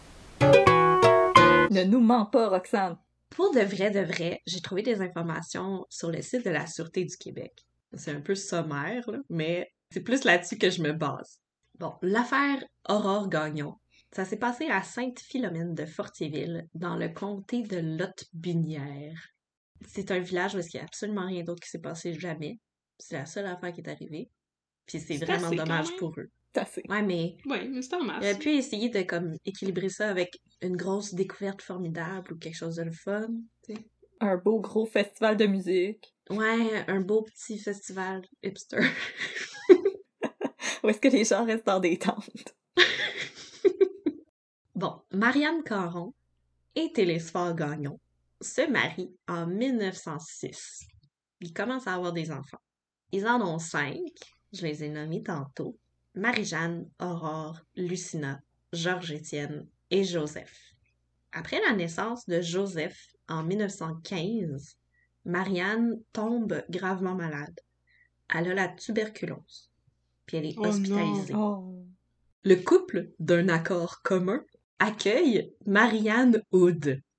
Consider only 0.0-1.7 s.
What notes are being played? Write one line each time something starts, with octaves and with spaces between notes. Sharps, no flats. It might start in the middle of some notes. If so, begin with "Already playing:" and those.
F2 C#3 D4
G4 B4
E3 F#4
E4 A#4
D#2 F3 B4 C6